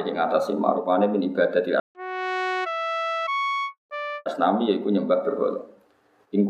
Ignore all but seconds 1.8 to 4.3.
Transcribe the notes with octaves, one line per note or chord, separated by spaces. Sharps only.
F#4
E5
C#6
D5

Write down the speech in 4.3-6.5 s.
asnami yaiku nyembah berhala. Ing